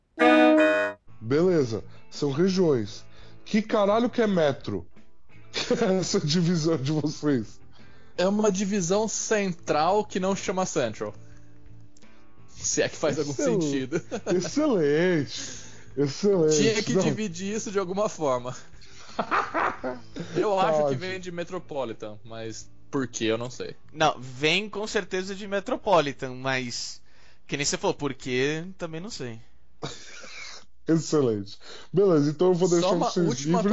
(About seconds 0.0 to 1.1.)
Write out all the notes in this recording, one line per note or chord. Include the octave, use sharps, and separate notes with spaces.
E3 B3 D#4
G2 B4 D#5